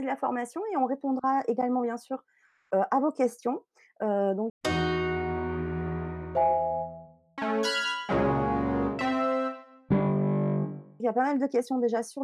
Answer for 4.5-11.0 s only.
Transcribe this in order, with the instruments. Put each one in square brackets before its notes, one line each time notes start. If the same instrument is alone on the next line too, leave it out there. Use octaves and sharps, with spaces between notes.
[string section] E2 [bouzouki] D#4 F#4
[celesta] C5 E5 G#5
[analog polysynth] A3 C#4
B5 F6 F#6 G#6
C#2 A#2 C#3 F#3 G#3
C4 E5
[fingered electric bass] D3 G3 A#3 D4